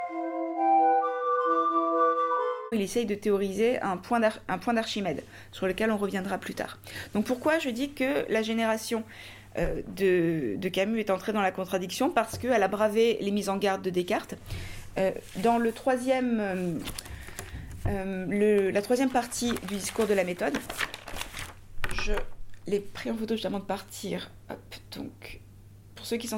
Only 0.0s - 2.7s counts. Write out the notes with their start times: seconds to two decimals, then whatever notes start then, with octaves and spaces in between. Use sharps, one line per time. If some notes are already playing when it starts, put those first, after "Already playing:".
Already playing: C5 F5
0.09 E4
0.33 E4
0.55 E4 G5
0.77 B4
1.00 B4 D6
1.23 B4
1.38 C6
1.46 E4 D6
1.68 E4 D6
1.91 B4 D6
2.14 B4 D6
2.30 B5
2.36 A4 C6